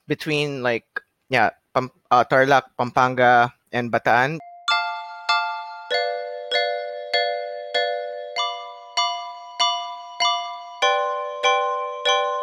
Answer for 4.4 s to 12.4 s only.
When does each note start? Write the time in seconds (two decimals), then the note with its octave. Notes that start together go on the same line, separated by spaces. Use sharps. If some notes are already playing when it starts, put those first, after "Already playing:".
Already playing: F5
4.68 F5 A5 D6 F6
5.29 F5 A5 D6 F6
5.91 B4 D5 F5
6.51 B4 D5 F5
7.14 B4 D5 F5
7.75 B4 D5 F5
8.36 F5 B5 D6
8.97 F5 B5 D6
9.60 F5 B5 D6
10.20 F5 B5 D6
10.82 B4 D5 G5 C6
11.43 B4 D5 G5 C6
12.05 B4 D5 G5 C6